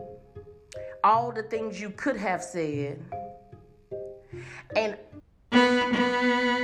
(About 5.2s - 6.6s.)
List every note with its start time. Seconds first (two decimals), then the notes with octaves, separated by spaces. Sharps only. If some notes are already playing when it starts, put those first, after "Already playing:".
5.53 B3
5.94 B3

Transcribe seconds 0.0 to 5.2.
all the things you could have said, and